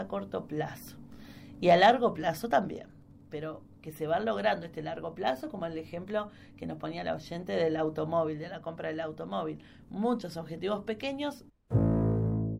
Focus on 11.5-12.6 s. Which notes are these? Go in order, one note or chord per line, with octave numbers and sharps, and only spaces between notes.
A1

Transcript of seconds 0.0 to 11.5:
a corto plazo y a largo plazo también pero que se van logrando este largo plazo, como el ejemplo que nos ponía la oyente del automóvil, de la compra del automóvil. Muchos objetivos pequeños